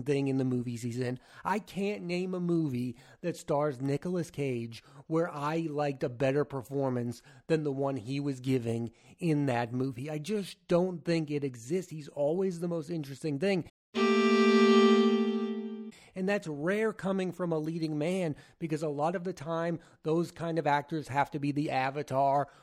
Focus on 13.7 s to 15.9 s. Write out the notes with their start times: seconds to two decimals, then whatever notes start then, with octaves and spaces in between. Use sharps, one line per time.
13.95 A3 A#3 G4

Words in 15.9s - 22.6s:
And that's rare coming from a leading man because a lot of the time, those kind of actors have to be the avatar